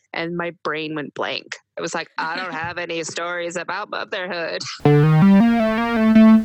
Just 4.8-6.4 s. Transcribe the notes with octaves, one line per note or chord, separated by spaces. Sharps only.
D3
D#3
G3
A#3
A3
A#3
A3
A3